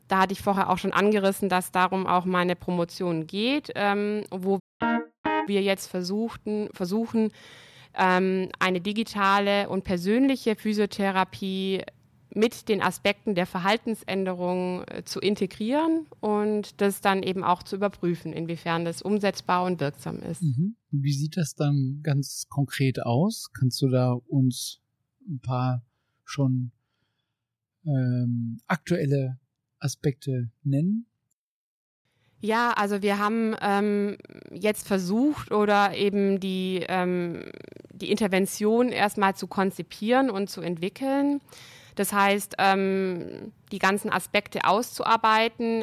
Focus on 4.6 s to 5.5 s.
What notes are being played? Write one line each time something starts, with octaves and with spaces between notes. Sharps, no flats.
A#3 D#4
D#4 G#4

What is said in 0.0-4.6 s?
Da hatte ich vorher auch schon angerissen, dass darum auch meine Promotion geht, ähm, wo